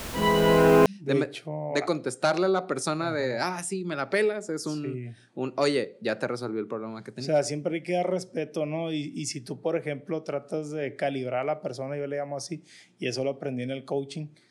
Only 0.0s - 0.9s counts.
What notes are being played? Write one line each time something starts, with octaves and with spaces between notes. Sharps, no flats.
E3 G#3 C4 B5